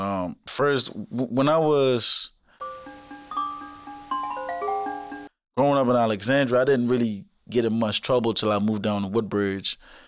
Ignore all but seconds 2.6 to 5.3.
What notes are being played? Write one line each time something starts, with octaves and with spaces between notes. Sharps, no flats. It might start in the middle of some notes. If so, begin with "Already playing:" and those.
C5 D6
D4
D4
D#6
D4 D6
D4
D4
D4 C6
G#5
B5
C5
F5
G#4
G5
D4
D4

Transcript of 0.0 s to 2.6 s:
Um, first w- when I was